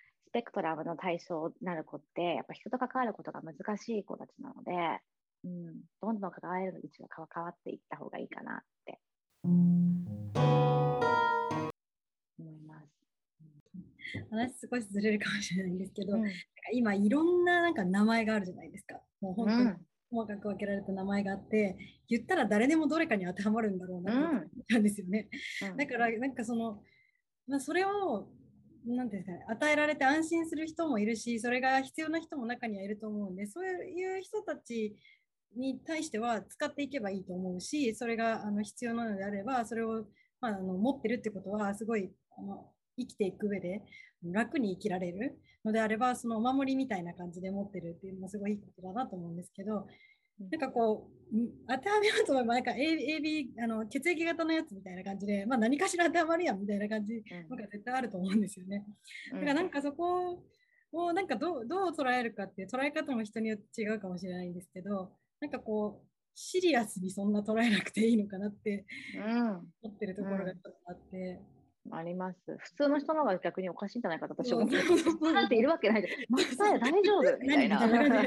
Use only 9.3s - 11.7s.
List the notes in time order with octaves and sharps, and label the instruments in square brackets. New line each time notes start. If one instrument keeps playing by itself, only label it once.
[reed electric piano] C#3 F3
G#2
[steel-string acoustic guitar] D2 B3 C#4 [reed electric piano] D3
[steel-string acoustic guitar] A#4 [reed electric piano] D#5 B5
[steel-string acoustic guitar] D#3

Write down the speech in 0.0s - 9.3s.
スペクトラムの対象になる子ってやっぱ人と関わることが難しい子たちなので、うん、どんどん関われる位置が変わっていった方がいいかな